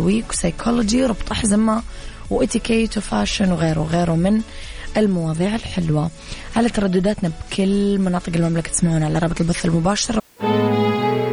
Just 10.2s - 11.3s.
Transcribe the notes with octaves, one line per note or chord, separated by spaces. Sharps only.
A2 G#3 B3 A4
G#4
B2 F#3 A3